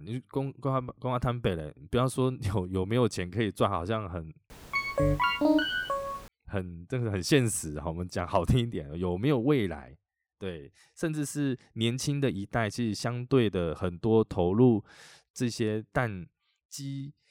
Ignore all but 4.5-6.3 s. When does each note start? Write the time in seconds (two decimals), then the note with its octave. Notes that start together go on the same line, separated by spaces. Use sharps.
4.73 C#6 C#7
4.98 G1 D3 C#5
5.20 B5 C#6 F6
5.41 D4 D#4
5.59 F#6 G6
5.90 C#5